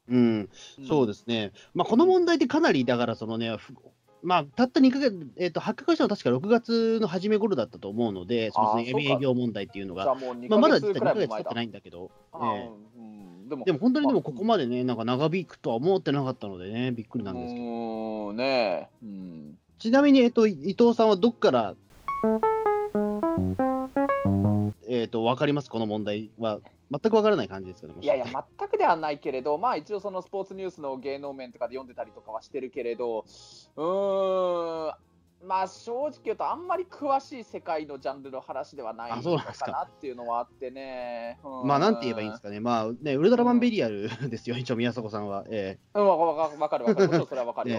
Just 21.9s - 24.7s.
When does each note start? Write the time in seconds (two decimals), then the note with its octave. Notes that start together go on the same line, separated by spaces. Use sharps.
22.08 C#6
22.24 A3
22.43 A4
22.66 G#4
22.95 G#3
23.23 E4
23.37 F#2
23.59 C4
23.97 C#4
24.09 C#5
24.25 G2
24.44 G#2